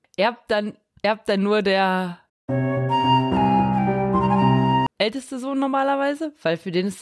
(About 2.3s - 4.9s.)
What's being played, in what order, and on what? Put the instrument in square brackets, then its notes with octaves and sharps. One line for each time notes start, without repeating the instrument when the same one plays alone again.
[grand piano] C3 [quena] C#5
[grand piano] C3
[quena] A#5
[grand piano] C3
[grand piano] C2 [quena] A#5
[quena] G#5
[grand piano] C2
[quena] G#5
G5
[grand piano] G3
[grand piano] C2 [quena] C6
[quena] A#5
G#5
[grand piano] C3 [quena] A#5